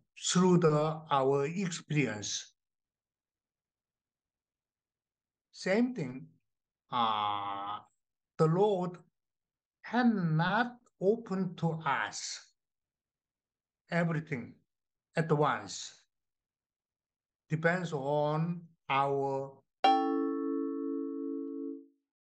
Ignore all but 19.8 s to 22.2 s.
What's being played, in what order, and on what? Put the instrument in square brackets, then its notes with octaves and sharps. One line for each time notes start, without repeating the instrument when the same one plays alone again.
[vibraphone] C#4 E4 A4 [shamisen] G5